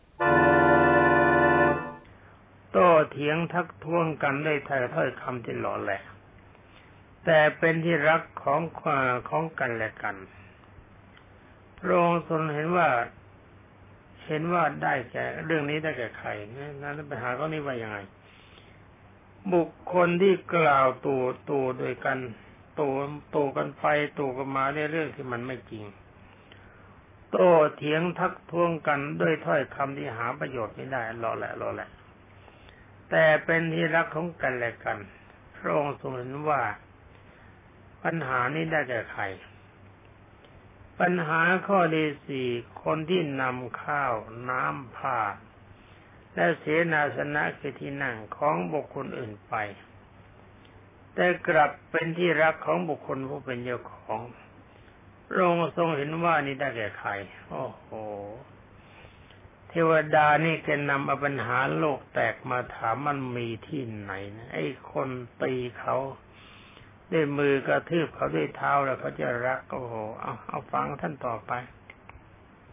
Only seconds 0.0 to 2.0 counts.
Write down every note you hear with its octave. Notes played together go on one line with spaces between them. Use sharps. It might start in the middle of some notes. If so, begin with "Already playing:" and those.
E2 D3 F4 B4 D5 A5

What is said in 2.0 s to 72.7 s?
โต้เถียงทักท้วงกันด้วยถ้อยคำที่หล่อแหละแต่เป็นที่รักของของกันและกันพระองค์ทรงเห็นว่าเห็นว่าได้แก่เรื่องนี้ได้แก่ใครนั้นปัญหาก็นี้ว่ายังไงบุคคลที่กล่าวตูตูโดยกันตูตูกันไปตูกันมาในเรื่องที่มันไม่จริงโตเถียงทักท้วงกันด้วยถ้อยคำที่หาประโยชน์ไม่ได้รอแหละรอแหละแต่เป็นที่รักของกันและกันพระองค์ทรงเห็นว่าปัญหานี้ได้แก่ใครปัญหาข้อที่สี่คนที่นำข้าวน้ำผ้าและเสนาสนะคือที่นั่งของบุคคลอื่นไปแต่กลับเป็นที่รักของบุคคลผู้เป็นเจ้าของพระองค์ทรงเห็นว่านี่ได้แก่ใครโอ้โหเทวดานี่แกนำเอาปัญหาโลกแตกมาถามมันมีที่ไหนนะไอ้คนตีเขาด้วยมือกระทืบเขาด้วยเท้าแล้วเขาจะรักโอ้โหเอาเอาฟังท่านต่อไป